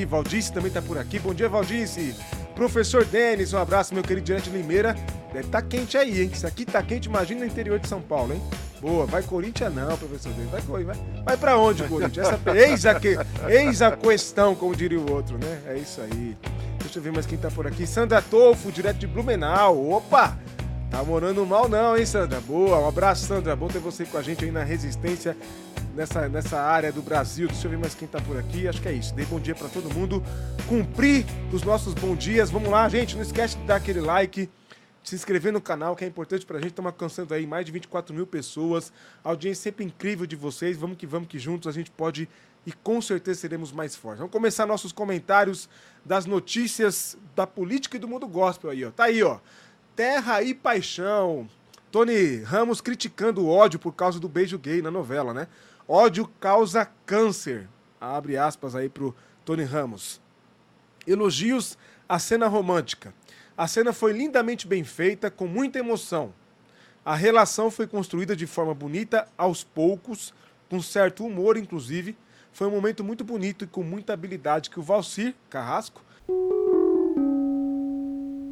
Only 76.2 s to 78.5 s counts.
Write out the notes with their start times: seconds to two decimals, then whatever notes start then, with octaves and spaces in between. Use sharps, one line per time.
76.29 F#4
76.51 G#4
76.67 F#4
76.73 E4
76.95 D#4
77.17 C#4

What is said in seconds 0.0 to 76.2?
Valdice também tá por aqui. Bom dia, Valdice. Professor Denis, um abraço, meu querido direto de Limeira. Deve tá quente aí, hein? Isso aqui tá quente, imagina no interior de São Paulo, hein? Boa, vai Corinthians não, professor Denis. Vai, vai, vai pra onde, Corinthians? Essa, eis, a que, eis a questão, como diria o outro, né? É isso aí. Deixa eu ver mais quem tá por aqui. Sandra Tolfo, direto de Blumenau. Opa! Tá morando mal não, hein, Sandra? Boa, um abraço, Sandra. Bom ter você com a gente aí na Resistência, nessa, nessa área do Brasil. Deixa eu ver mais quem tá por aqui. Acho que é isso. Dei bom dia para todo mundo. Cumprir os nossos bons dias. Vamos lá, gente. Não esquece de dar aquele like, se inscrever no canal, que é importante pra gente. Estamos alcançando aí mais de 24 mil pessoas. A audiência sempre incrível de vocês. Vamos que vamos, que juntos a gente pode e com certeza seremos mais fortes. Vamos começar nossos comentários das notícias da política e do mundo gospel aí, ó. Tá aí, ó. Terra e Paixão. Tony Ramos criticando o ódio por causa do beijo gay na novela, né? Ódio causa câncer. Abre aspas aí pro Tony Ramos. Elogios à cena romântica. A cena foi lindamente bem feita, com muita emoção. A relação foi construída de forma bonita, aos poucos, com certo humor, inclusive. Foi um momento muito bonito e com muita habilidade que o Valcir Carrasco